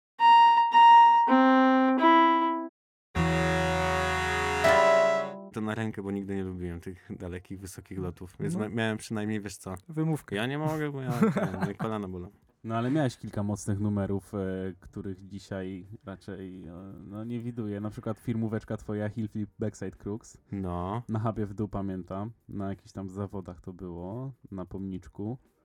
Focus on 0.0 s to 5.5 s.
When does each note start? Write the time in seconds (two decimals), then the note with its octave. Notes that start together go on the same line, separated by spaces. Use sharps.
0.20 A#5
0.72 A#5
1.28 C4
1.99 E4
3.16 E2 C#3 E3 F#3
4.64 G3 E4 F4 E5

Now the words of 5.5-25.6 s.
to na rękę, bo nigdy nie lubiłem tych dalekich, wysokich lotów, więc No. miałem przynajmniej, wiesz co, wymówkę. ja nie mogę, bo ja, kolana bolą. No ale miałeś kilka mocnych numerów, e, których dzisiaj raczej e, no, nie widuję. Na przykład firmóweczka twoja Hill Flip Backside Crooks. No, Na hubie w dół pamiętam. Na jakichś tam zawodach to było, na pomniczku.